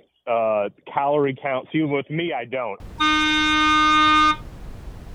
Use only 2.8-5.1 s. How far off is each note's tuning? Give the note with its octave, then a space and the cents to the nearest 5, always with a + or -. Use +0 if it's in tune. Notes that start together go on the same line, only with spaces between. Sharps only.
D#4 -25 D#6 -30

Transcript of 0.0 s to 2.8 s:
uh, calorie count? See, with me, I don't.